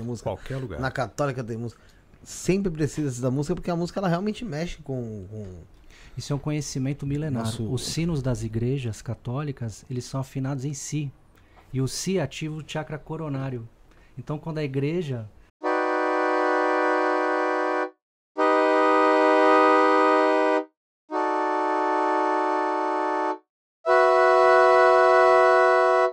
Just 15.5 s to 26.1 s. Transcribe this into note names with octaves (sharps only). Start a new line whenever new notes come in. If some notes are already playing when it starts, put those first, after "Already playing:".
D#4 F#4 B4 D5 G5
D#4 G4 B4 D#5
D#4 F#4 A4 D5
F#4 B4 E5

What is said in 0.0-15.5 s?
música, Qualquer lugar. na católica tem música. Sempre precisa da música porque a música ela realmente mexe com. com- Isso é um conhecimento milenar. Nosso- Os sinos das igrejas católicas, eles são afinados em si. E o si ativa o chakra coronário. Então, quando a igreja,